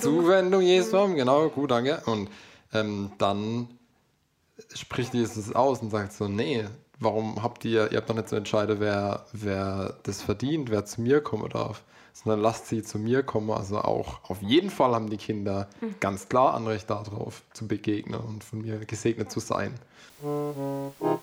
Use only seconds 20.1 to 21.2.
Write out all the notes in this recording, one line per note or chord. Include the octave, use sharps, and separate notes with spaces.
D3
C#3
C3 E3 C4 D#4 F4 G#4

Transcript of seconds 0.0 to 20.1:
Zuwendung Jesu haben, genau, gut, danke. Und ähm, dann spricht Jesus aus und sagt so, nee, warum habt ihr, ihr habt doch nicht zu entscheiden, wer, wer das verdient, wer zu mir kommen darf, sondern lasst sie zu mir kommen. Also auch auf jeden Fall haben die Kinder ganz klar Anrecht darauf zu begegnen und von mir gesegnet zu sein.